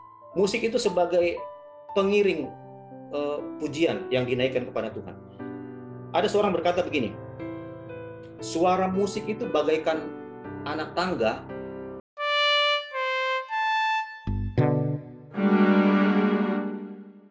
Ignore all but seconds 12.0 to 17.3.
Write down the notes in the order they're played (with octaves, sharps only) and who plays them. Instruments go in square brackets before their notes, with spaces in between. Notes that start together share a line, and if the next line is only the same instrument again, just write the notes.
[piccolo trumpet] D5
C5
A5
[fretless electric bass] G1
B2 D3
[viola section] G3 G#3 A#3 D4 F#4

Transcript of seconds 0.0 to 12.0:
musik itu sebagai pengiring uh, pujian yang dinaikkan kepada Tuhan. Ada seorang berkata begini, suara musik itu bagaikan anak tangga